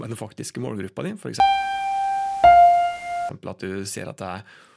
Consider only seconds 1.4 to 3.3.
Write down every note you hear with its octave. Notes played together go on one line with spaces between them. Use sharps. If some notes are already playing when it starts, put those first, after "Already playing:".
Already playing: G5
F5